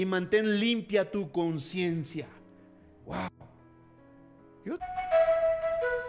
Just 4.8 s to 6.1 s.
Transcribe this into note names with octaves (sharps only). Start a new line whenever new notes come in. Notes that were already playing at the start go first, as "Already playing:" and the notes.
F#5
F#5
E5
E5
E5
E5
B4